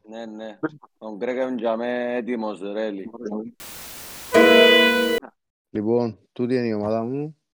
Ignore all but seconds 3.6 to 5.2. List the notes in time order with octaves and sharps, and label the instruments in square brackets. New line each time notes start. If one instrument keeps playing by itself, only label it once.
[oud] G#3 A#3 E4 [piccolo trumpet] B4